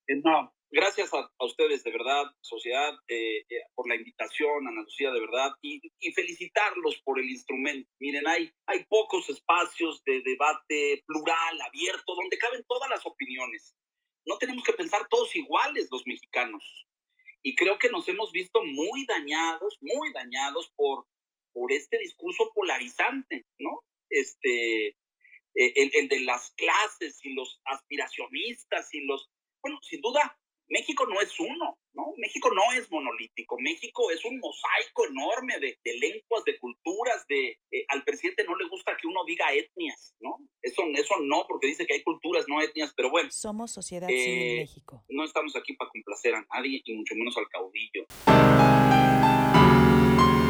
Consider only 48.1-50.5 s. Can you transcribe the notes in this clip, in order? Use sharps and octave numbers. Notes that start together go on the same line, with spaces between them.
C2 C3 D#3 G#3 A5
G#5
G5
A5
D#2 C#3 F#3 B5
C6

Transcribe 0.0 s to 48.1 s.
Eh, no, gracias a, ustedes, de verdad, sociedad, eh, eh, por la invitación, Ana Lucía, de verdad, y, felicitarlos por el instrumento. Miren, hay, hay pocos espacios de debate plural, abierto, donde caben todas las opiniones. No tenemos que pensar todos iguales los mexicanos. Y creo que nos hemos visto muy dañados, muy dañados por, por este discurso polarizante, ¿no? Este, eh, el, el de las clases y los aspiracionistas y los, bueno, sin duda, México no es uno, ¿no? México no es monolítico, México es un mosaico enorme de, lenguas, de culturas, de eh, al presidente no le gusta que uno diga etnias, ¿no? Eso, eso no, porque dice que hay culturas, no etnias, pero bueno. Somos sociedad civil eh, México. No estamos aquí para complacer a nadie y mucho menos al caudillo.